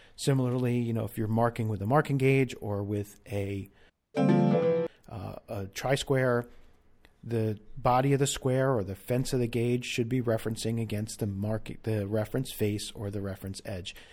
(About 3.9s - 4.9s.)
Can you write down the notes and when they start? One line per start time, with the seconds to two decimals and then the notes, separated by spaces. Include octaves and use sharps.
4.16 D3 G3 A#3 C4
4.29 F3
4.51 E3
4.62 E3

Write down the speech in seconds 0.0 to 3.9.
Similarly, you know, if you're marking with a marking gauge or with a,